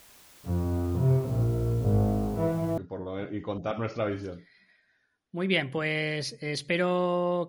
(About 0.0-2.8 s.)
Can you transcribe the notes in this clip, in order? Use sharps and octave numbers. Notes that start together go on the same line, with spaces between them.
F2
C3
A#1
G#1
E3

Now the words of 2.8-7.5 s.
por lo, y contar nuestra visión. Muy bien, pues espero